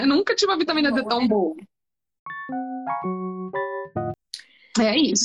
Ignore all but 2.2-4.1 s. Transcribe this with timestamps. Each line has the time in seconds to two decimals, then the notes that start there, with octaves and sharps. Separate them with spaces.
2.26 C#6 A6
2.49 C4 F#5
2.87 F5 G#5 A#5 B5 C#6
3.03 F#3 F#4 C#6
3.53 G4 C#5 B5 A6
3.95 F2 A2 D3 F4 D#5 F#5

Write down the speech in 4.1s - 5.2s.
É isso.